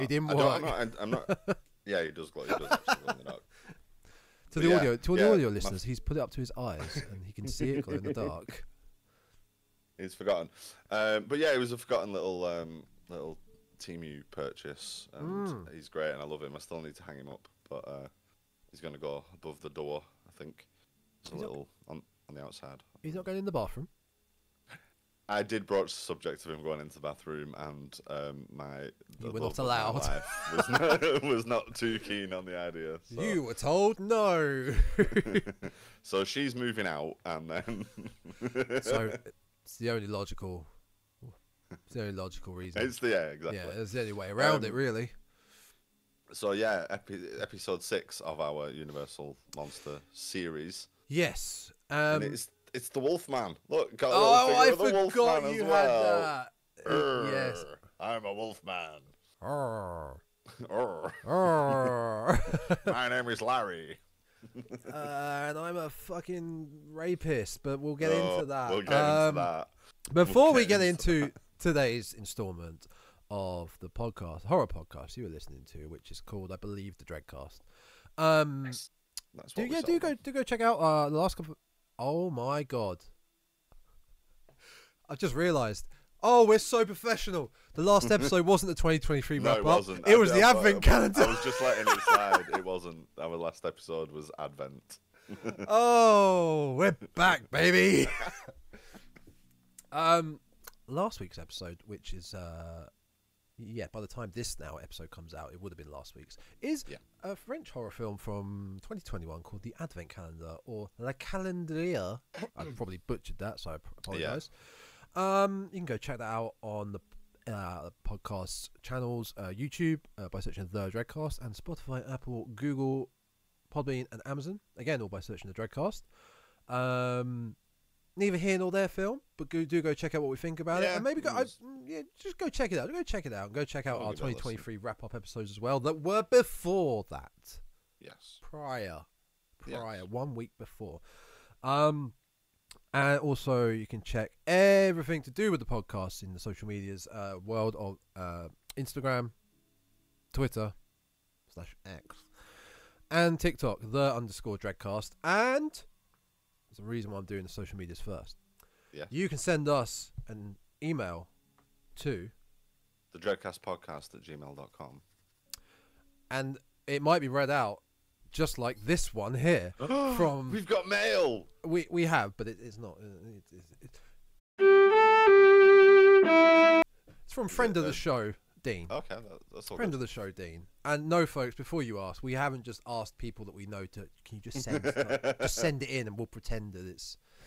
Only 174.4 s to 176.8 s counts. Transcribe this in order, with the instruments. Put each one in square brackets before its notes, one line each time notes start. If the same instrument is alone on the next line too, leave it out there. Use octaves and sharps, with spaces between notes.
[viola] G4
A4
G4
E4